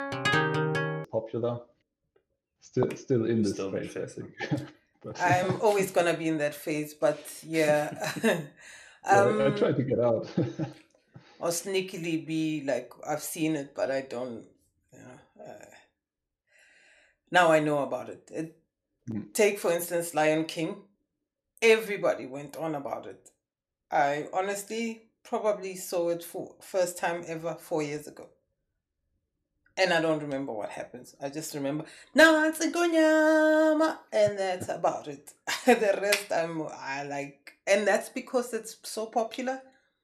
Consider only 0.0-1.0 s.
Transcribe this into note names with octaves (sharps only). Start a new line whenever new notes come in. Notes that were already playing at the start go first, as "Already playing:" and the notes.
Already playing: C#4
C3
G#4
D#3 D#4 G4
D#3
C#4